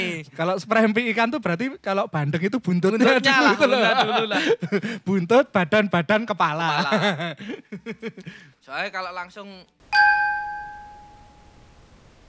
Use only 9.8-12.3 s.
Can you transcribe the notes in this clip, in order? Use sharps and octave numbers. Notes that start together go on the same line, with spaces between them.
G#5 G6 G#6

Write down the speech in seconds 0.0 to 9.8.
kalau sprempi ikan tuh berarti kalau bandeng itu buntutnya, Buntutnya lah, dulu buntut dulu lah. Buntut, badan-badan, kepala. Kepala. Soalnya kalau langsung